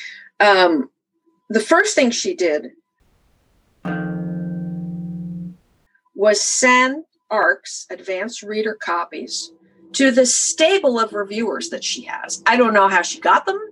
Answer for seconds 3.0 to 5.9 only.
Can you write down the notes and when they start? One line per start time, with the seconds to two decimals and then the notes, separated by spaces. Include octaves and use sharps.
3.85 F2 D#3